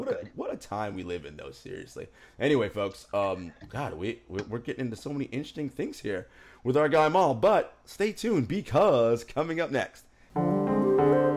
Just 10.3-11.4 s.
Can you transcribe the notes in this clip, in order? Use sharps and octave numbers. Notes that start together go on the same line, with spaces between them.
D3 F3
G3
G#3 C4
G4
D3 G#4
C5